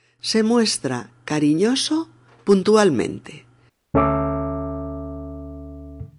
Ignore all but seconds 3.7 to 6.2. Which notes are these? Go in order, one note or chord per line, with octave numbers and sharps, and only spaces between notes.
D2 C#4 A4 E5 D6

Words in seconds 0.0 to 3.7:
se muestra cariñoso puntualmente,